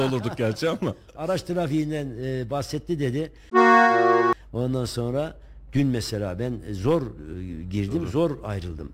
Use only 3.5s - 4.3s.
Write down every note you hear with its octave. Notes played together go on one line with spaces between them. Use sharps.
A#3 F#4
A#2